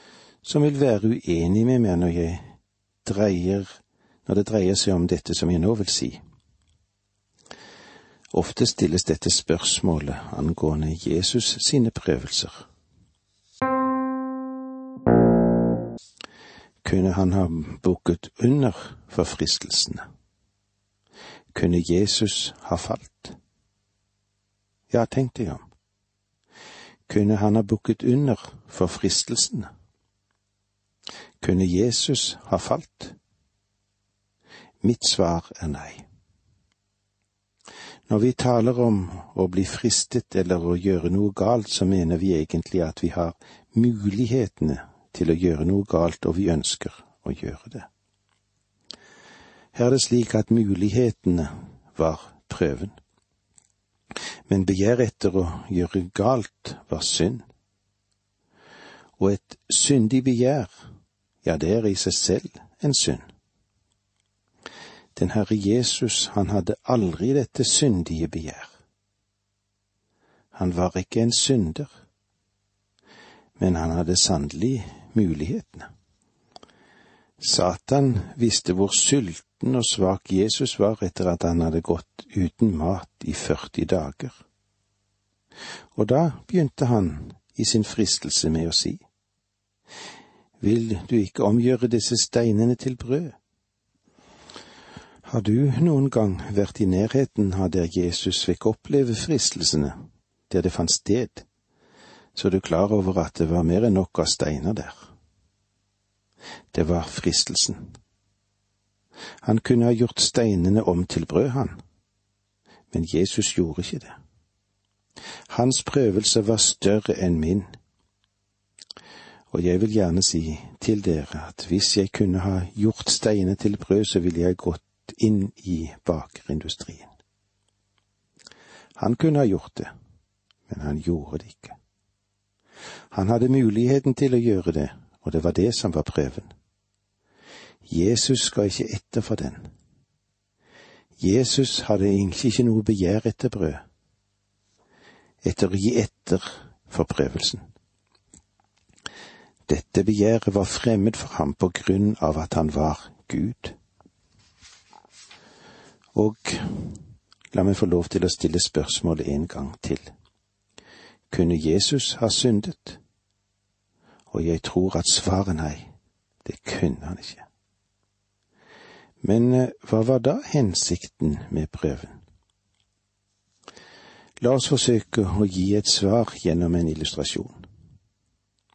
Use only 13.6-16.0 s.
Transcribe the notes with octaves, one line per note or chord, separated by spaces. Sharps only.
C4
A#1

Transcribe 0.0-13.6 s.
som vil være uenig med meg når jeg dreier, når det dreier seg om dette som jeg nå vil si. Ofte stilles dette spørsmålet angående Jesus sine prøvelser.